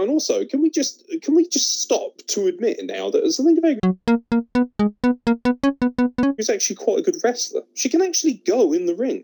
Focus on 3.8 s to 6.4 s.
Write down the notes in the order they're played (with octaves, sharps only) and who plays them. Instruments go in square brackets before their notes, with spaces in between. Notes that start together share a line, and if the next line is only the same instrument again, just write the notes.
[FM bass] F#3
A#3
A#3
B3
G#3
B3
A#3
B3
C#4
B3
B3
B3
C#4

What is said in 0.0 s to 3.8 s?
And also, can we just can we just stop to admit now that Zelina Vega